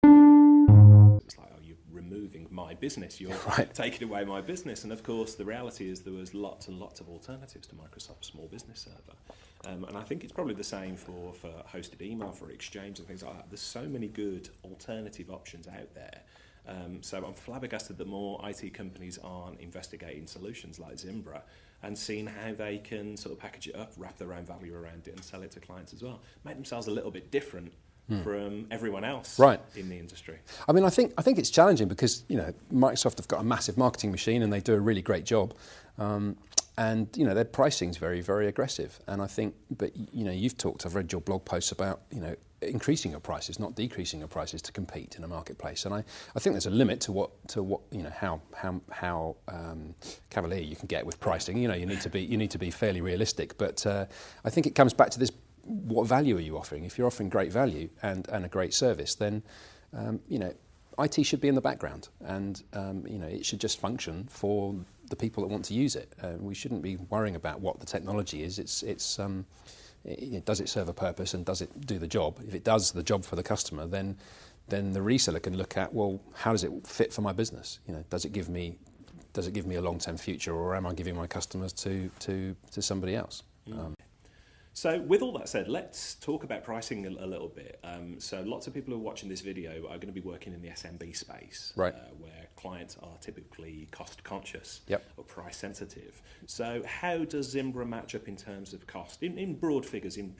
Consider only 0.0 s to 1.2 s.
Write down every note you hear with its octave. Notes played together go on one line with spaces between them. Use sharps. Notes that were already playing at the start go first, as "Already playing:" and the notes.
D4
G#2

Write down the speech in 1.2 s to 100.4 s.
It was like, "Oh, you're removing my business. You're right. taking away my business." And of course, the reality is there was lots and lots of alternatives to Microsoft Small Business Server. Um, and I think it's probably the same for for hosted email, for Exchange, and things like that. There's so many good alternative options out there. Um, so I'm flabbergasted that more IT companies aren't investigating solutions like Zimbra and seeing how they can sort of package it up, wrap their own value around it, and sell it to clients as well. Make themselves a little bit different mm. from everyone else right. in the industry. I mean, I think I think it's challenging because you know Microsoft have got a massive marketing machine and they do a really great job. Um, and you know their pricing is very very aggressive and i think but you know you've talked i've read your blog posts about you know increasing your prices, not decreasing your prices to compete in a marketplace. And I, I think there's a limit to what to what you know how how how um, cavalier you can get with pricing. You know, you need to be you need to be fairly realistic. But uh, I think it comes back to this: what value are you offering? If you're offering great value and and a great service, then um, you know. IT should be in the background, and um, you know it should just function for the people that want to use it. Uh, we shouldn't be worrying about what the technology is. It's it's um, it, does it serve a purpose and does it do the job? If it does the job for the customer, then then the reseller can look at well, how does it fit for my business? You know, does it give me does it give me a long term future, or am I giving my customers to to to somebody else? Mm. Um, so, with all that said, let's talk about pricing a, a little bit. Um, so, lots of people who are watching this video are going to be working in the SMB space, right. uh, where clients are typically cost conscious yep. or price sensitive. So, how does Zimbra match up in terms of cost, in, in broad figures, in